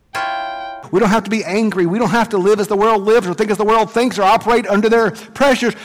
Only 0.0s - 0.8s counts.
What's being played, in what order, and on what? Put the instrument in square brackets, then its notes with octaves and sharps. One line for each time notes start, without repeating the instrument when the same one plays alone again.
[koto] E4 F4 C#5 [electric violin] G5